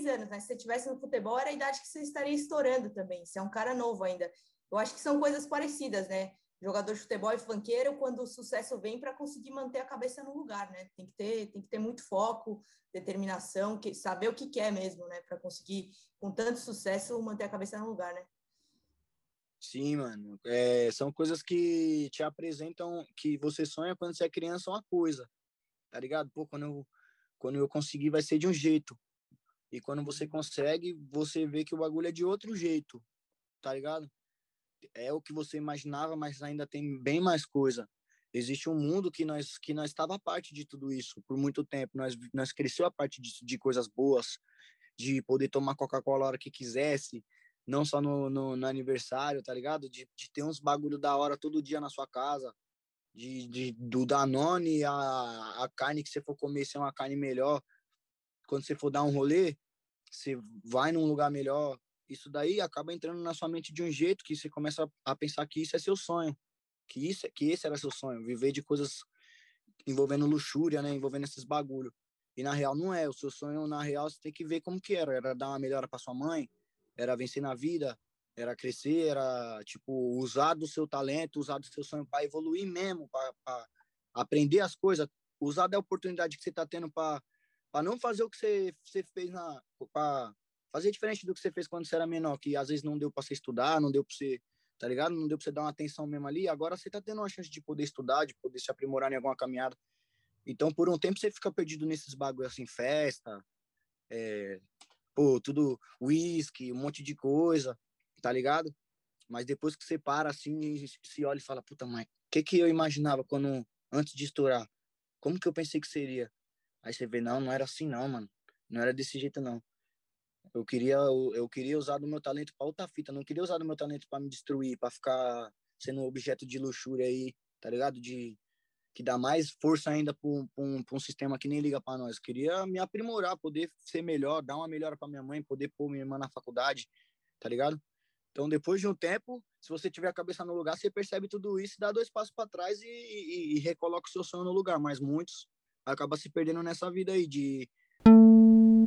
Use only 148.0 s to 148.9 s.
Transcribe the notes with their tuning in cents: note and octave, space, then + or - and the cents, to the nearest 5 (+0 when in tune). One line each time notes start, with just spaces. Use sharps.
A3 +25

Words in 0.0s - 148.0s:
anos, né? Se você tivesse no futebol, era a idade que você estaria estourando também. Você é um cara novo ainda. Eu acho que são coisas parecidas, né? Jogador de futebol e funkeiro, quando o sucesso vem para conseguir manter a cabeça no lugar, né? Tem que ter, tem que ter muito foco, determinação, que, saber o que quer mesmo, né? Para conseguir, com tanto sucesso, manter a cabeça no lugar, né? Sim, mano. É, são coisas que te apresentam que você sonha quando você é criança uma coisa tá ligado? Pô, quando eu, quando eu conseguir vai ser de um jeito. E quando você consegue, você vê que o bagulho é de outro jeito, tá ligado? É o que você imaginava, mas ainda tem bem mais coisa. Existe um mundo que nós que nós estava a parte de tudo isso por muito tempo. Nós nós cresceu a parte disso, de coisas boas, de poder tomar Coca-Cola a hora que quisesse, não só no, no, no aniversário, tá ligado? De, de ter uns bagulho da hora todo dia na sua casa, de, de, do Danone, a, a carne que você for comer ser uma carne melhor. Quando você for dar um rolê, você vai num lugar melhor. Isso daí acaba entrando na sua mente de um jeito que você começa a pensar que isso é seu sonho, que isso que esse era seu sonho, viver de coisas envolvendo luxúria, né, envolvendo esses bagulho. E na real não é, o seu sonho na real você tem que ver como que era, era dar uma melhora para sua mãe, era vencer na vida, era crescer, era tipo usar do seu talento, usar do seu sonho para evoluir mesmo, para aprender as coisas, usar da oportunidade que você está tendo para não fazer o que você, você fez na para fazer diferente do que você fez quando você era menor, que às vezes não deu para você estudar, não deu para você, tá ligado? Não deu para você dar uma atenção mesmo ali. Agora você está tendo uma chance de poder estudar, de poder se aprimorar em alguma caminhada. Então, por um tempo você fica perdido nesses bagulhos assim, festa, é, pô, tudo whisky, um monte de coisa tá ligado? Mas depois que você para assim, se olha e fala, puta mãe, o que que eu imaginava quando antes de estourar? Como que eu pensei que seria? Aí você vê, não, não era assim não, mano. Não era desse jeito não. Eu queria eu, queria usar do meu talento para outra fita, não queria usar do meu talento para me destruir, para ficar sendo um objeto de luxúria aí, tá ligado? De que dá mais força ainda para um, um, um, sistema que nem liga para nós. Eu queria me aprimorar, poder ser melhor, dar uma melhora para minha mãe, poder pôr minha irmã na faculdade, tá ligado? Então, depois de um tempo, se você tiver a cabeça no lugar, você percebe tudo isso, dá dois passos para trás e, e, e, recoloca o seu sonho no lugar. Mas muitos acabam se perdendo nessa vida aí de